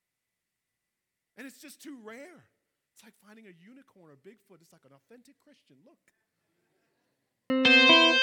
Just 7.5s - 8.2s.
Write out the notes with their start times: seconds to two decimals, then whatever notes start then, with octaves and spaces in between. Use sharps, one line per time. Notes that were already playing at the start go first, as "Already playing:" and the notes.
Already playing: C4
7.65 B3 C5
7.89 E4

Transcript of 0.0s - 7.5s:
And it's just too rare. It's like finding a unicorn or Bigfoot. It's like an authentic Christian. Look.